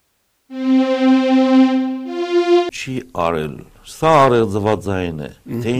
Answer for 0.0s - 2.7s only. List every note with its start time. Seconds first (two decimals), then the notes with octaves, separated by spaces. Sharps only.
0.49 C4
2.04 F4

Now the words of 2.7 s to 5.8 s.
չի արել։ Սա արեզվածային է։ Թե